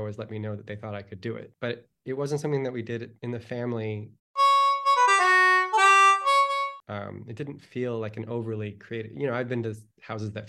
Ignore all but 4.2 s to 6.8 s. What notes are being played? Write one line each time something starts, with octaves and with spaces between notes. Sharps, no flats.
C#5
C#5
B4
G4
F#4
A4
G4
C#5
C#5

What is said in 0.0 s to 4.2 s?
always let me know that they thought i could do it. But it wasn't something that we did in the family.